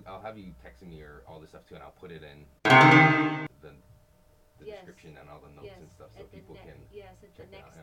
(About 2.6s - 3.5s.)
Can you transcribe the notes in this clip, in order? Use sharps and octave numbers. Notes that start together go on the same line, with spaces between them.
A2
C3
D#3
D#3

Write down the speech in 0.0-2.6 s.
I'll have you text me or all this stuff too, and I'll put it in